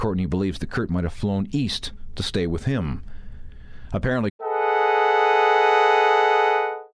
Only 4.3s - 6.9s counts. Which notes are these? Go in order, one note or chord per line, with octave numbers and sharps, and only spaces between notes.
G#4 A4 B4 D#5 F#5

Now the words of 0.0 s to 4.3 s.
Courtney believes that Kurt might have flown east to stay with him. Apparently,